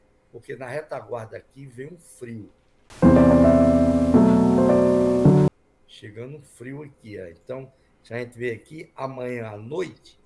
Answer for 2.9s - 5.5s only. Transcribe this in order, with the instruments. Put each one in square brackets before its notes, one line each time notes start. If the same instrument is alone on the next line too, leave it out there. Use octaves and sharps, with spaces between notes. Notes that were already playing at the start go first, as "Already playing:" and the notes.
[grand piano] E2 C3 E3 C5
D5
D5
E5
B2 F#3 A3
C5
D5
D3 F#3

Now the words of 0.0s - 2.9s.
porque na retaguarda aqui vem um frio.